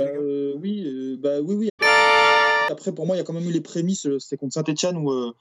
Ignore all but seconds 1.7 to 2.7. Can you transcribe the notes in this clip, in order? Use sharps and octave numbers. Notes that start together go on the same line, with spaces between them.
A4 D5 F5 A#5 A6 D7